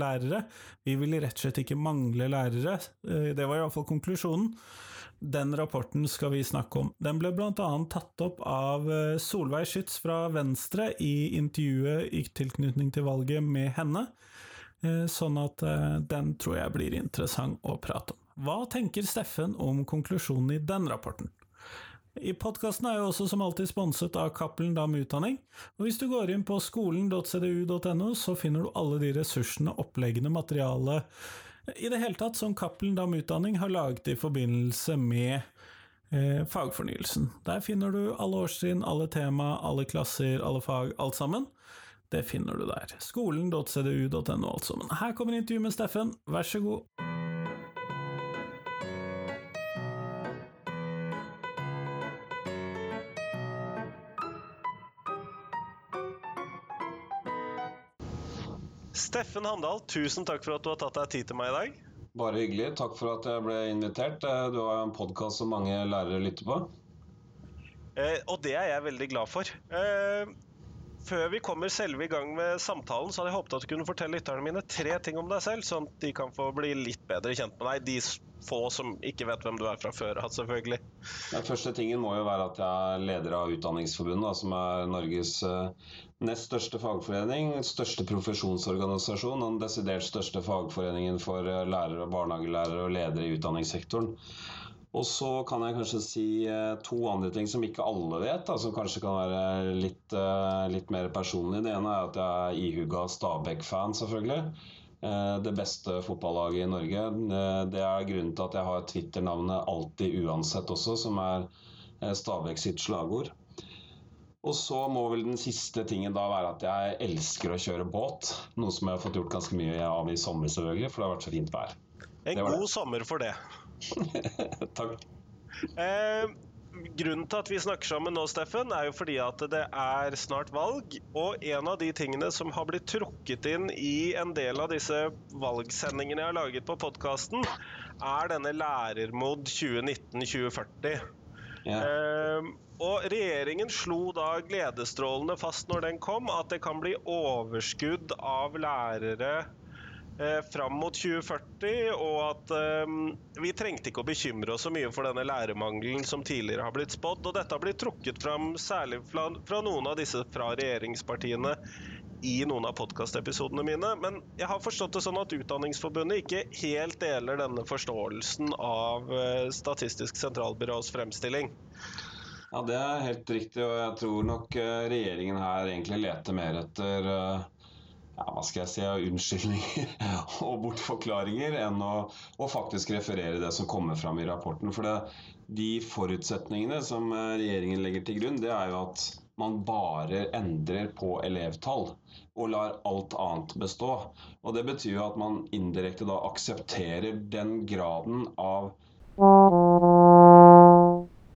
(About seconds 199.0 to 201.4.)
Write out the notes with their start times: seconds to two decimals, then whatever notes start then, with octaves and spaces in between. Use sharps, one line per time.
199.21 G3
199.51 F3
199.80 F3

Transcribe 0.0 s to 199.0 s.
lærere. Vi vil rett og slett ikke mangle lærere. Uh, det var iallfall konklusjonen. Den rapporten skal vi snakke om. Den ble annet tatt opp av uh, Solveig Schytz fra Venstre i intervjuet i tilknytning til valget med henne, sånn at den tror jeg blir interessant å prate om. Hva tenker Steffen om konklusjonen i den rapporten? I Podkasten er jo også som alltid sponset av Cappelen Dam Utdanning. Og hvis du går inn på skolen.cdu.no, så finner du alle de ressursene, oppleggene, materialet i det hele tatt som Cappelen Dam Utdanning har laget i forbindelse med eh, fagfornyelsen. Der finner du alle årstrinn, alle tema, alle klasser, alle fag, alt sammen. Det finner du der. Skolen.cdu.no, altså. Men Her kommer intervjuet med Steffen, vær så god. Steffen Handal, tusen takk for at du har tatt deg tid til meg i dag. Bare hyggelig. Takk for at jeg ble invitert. Du har en podkast som mange lærere lytter på. Eh, og det er jeg veldig glad for. Eh, før vi kommer selve i gang med samtalen, så hadde jeg håpet at du kunne fortelle lytterne mine tre ting om deg selv, sånn at de kan få bli litt bedre kjent med deg. De få som ikke vet hvem du er fra før av, selvfølgelig. Den første tingen må jo være at jeg er leder av Utdanningsforbundet, som er Norges eh, nest største fagforening, største profesjonsorganisasjon og den desidert største fagforeningen for lærere lærere, barnehagelærere og ledere i utdanningssektoren. Og så kan jeg kanskje si eh, to andre ting som ikke alle vet, da, som kanskje kan være litt, eh, litt mer personlig. Det ene er at jeg er ihuga Stabæk-fan, selvfølgelig. Eh, det beste fotballaget i Norge. Det er grunnen til at jeg har Twitter-navnet alltid uansett også, som er Stabæk sitt slagord. Og så må vel den siste tingen da være at jeg elsker å kjøre båt. Noe som jeg har fått gjort ganske mye av i sommer, selvfølgelig, for det har vært så fint vær. En god sommer for det. Takk. Eh, grunnen til at vi snakker sammen nå, Steffen, er jo fordi at det er snart valg. Og en av de tingene som har blitt trukket inn i en del av disse valgsendingene jeg har laget på podkasten, er denne Lærermod 2019-2040. Ja. Eh, og regjeringen slo da gledesstrålende fast når den kom, at det kan bli overskudd av lærere eh, fram mot 2040, og at eh, vi trengte ikke å bekymre oss så mye for denne lærermangelen som tidligere har blitt spådd. Og dette har blitt trukket fram særlig fra, fra noen av disse fra regjeringspartiene i noen av podkastepisodene mine. Men jeg har forstått det sånn at Utdanningsforbundet ikke helt deler denne forståelsen av eh, Statistisk sentralbyrås fremstilling. Ja, det er helt riktig, og jeg tror nok eh, regjeringen her egentlig leter mer etter uh, ja, hva skal jeg si, unnskyldninger og bortforklaringer enn å, å, faktisk referere det som kommer fram i rapporten. For det, de forutsetningene som eh, regjeringen legger til grunn, det er jo at man bare endrer på elevtall og lar alt annet bestå. Og Det betyr jo at man indirekte da aksepterer den graden av